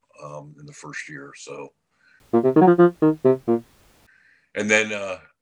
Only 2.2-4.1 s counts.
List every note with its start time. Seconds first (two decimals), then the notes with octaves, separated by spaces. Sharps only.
2.33 A#2
2.44 C3
2.56 D#3
2.61 F#3
2.67 F3
2.79 F3
3.02 D#3
3.25 C3
3.48 A#2